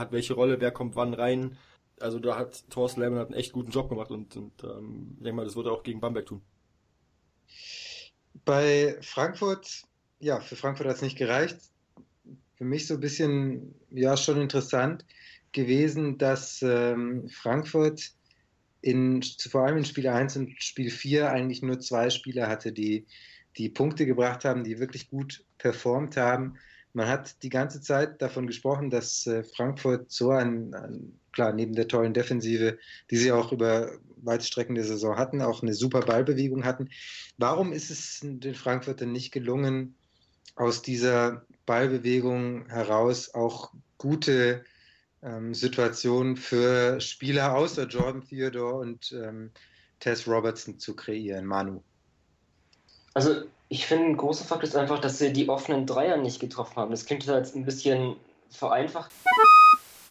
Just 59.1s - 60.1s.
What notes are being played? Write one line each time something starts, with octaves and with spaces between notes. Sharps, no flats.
F#5
B5
A4
D#6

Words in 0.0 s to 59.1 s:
hat welche Rolle, wer kommt wann rein. Also da hat Thorsten Lehmann einen echt guten Job gemacht und, und ähm, ich denke mal, das wird er auch gegen Bamberg tun. Bei Frankfurt, ja, für Frankfurt hat es nicht gereicht. Für mich so ein bisschen, ja, schon interessant gewesen, dass ähm, Frankfurt in, vor allem in Spiel 1 und Spiel 4 eigentlich nur zwei Spieler hatte, die, die Punkte gebracht haben, die wirklich gut performt haben. Man hat die ganze Zeit davon gesprochen, dass äh, Frankfurt so ein, ein, klar, neben der tollen Defensive, die sie auch über weite Strecken der Saison hatten, auch eine super Ballbewegung hatten. Warum ist es den Frankfurtern nicht gelungen, aus dieser Ballbewegung heraus auch gute ähm, Situation für Spieler außer Jordan Theodore und ähm, Tess Robertson zu kreieren, Manu? Also ich finde, ein großer Fakt ist einfach, dass sie die offenen Dreier nicht getroffen haben. Das klingt jetzt ein bisschen vereinfacht